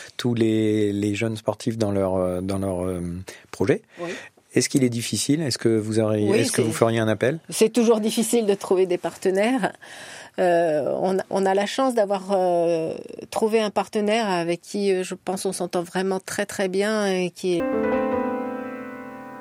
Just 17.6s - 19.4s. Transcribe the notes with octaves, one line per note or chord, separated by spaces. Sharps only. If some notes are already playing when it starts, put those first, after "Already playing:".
Already playing: C4 D4 C5 D5
A3 A4
B4
C4 C5
B3 B4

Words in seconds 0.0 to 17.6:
tous les, les, jeunes sportifs dans leur, euh, dans leur euh, projet. Est-ce qu'il est difficile? Est-ce que vous auriez, est-ce que vous feriez un appel? C'est toujours difficile de trouver des partenaires. Euh, on, a la chance d'avoir euh, trouvé un partenaire avec qui je pense on s'entend vraiment très très bien, et qui